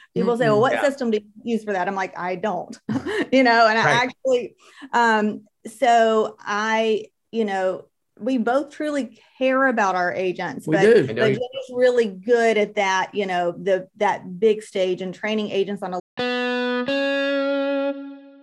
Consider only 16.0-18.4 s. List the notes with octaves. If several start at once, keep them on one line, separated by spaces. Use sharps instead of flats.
B3
C#4